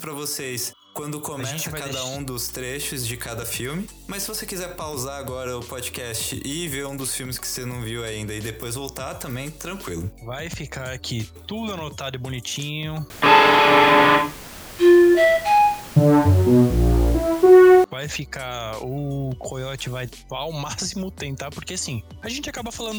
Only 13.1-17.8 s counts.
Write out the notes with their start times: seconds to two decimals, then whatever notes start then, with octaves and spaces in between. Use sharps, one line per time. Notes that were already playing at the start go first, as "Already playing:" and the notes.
13.23 D3 G#4 A5
14.79 F4
15.16 E5
15.45 G#5
15.96 D3
16.25 F#2
16.46 B2
16.70 A#1
17.14 E4
17.43 F#4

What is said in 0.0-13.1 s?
pra vocês quando começa cada deixar- um dos trechos de cada filme. Mas se você quiser pausar agora o podcast e ver um dos filmes que você não viu ainda e depois voltar, também tranquilo. vai ficar aqui tudo anotado e bonitinho.